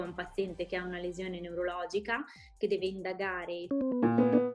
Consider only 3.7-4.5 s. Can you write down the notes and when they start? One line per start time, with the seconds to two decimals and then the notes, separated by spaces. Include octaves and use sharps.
3.71 C#4
3.81 C4
3.92 B3
4.03 A#2 A#3
4.18 B3 C4
4.33 B3 D4